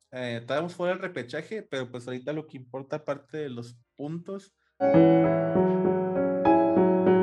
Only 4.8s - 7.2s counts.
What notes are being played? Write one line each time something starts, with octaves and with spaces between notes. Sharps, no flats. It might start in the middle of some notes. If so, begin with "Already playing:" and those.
Already playing: C#4 F#5
E3
E4
F#3
F#3
C#4
E4 G#5
F#3
F#3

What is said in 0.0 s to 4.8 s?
Eh, estábamos fuera del repechaje, pero pues ahorita lo que importa aparte de los puntos